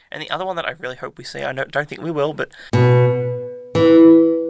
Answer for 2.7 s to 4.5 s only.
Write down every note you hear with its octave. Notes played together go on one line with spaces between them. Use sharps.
B2
E3